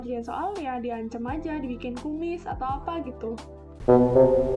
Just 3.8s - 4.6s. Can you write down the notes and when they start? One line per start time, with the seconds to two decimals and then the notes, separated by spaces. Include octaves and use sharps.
3.88 B2
4.15 C3